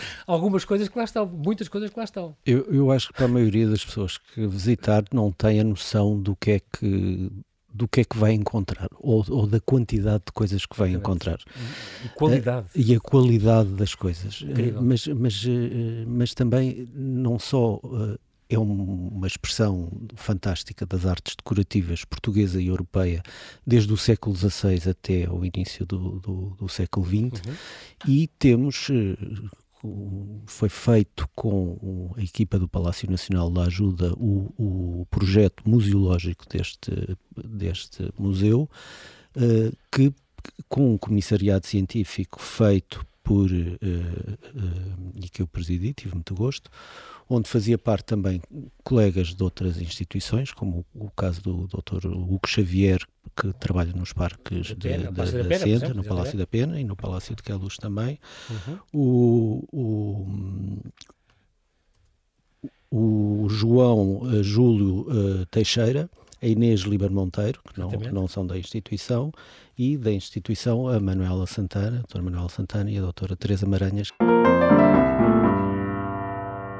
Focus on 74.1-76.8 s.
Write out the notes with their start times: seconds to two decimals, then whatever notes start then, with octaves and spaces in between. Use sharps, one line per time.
74.20 F3 A#3
74.28 A#4
74.44 F2 C5
74.61 D5
74.69 D3 G3 A#3
74.78 E5
74.94 C2 E5
75.19 A#2 A3
75.43 G2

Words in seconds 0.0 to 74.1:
algumas coisas que lá estão, muitas coisas que lá estão. Eu, eu acho que para a maioria das pessoas que visitar não tem a noção do que é que do que é que vai encontrar ou, ou da quantidade de coisas que vai encontrar. E qualidade. Uh, e a qualidade das coisas. Uh, mas mas uh, mas também não só é uma expressão fantástica das artes decorativas portuguesa e europeia desde o século XVI até o início do, do, do século XX uhum. e temos foi feito com a equipa do Palácio Nacional da Ajuda o, o projeto museológico deste, deste museu, uh, que com um comissariado científico feito por uh, uh, e que eu presidi, tive muito gosto, onde fazia parte também colegas de outras instituições, como o, o caso do Dr. Hugo Xavier, que trabalha nos parques da, Pena, da, da, da Pena, no Palácio da Pena e no Palácio de Queluz também. Uhum. O, o, o, João uh, Júlio uh, Teixeira, a Inês Liber Monteiro, que não, que não, são da instituição, e da instituição a Manuela Santana, a doutora Manuela Santana e a doutora Teresa Maranhas,